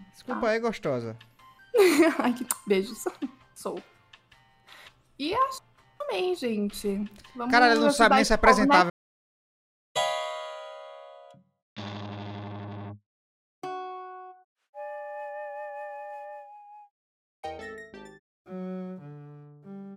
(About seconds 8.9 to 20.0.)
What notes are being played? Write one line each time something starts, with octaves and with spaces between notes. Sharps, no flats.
B4 C#5 D#5 F5 G5
G#2 G3
F#4
D5 G#5
E2 A#4 D#5 G5 C#7
G#1 A4 E5 E6 A6 A#6
A#6
G#1 G4 A5
A6
F#3
D3
G3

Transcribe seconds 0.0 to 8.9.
Desculpa aí, gostosa. Ai, que beijos. Sou. E acho que também, gente. Vamos Caralho, ela não sabe nem se apresentar, né?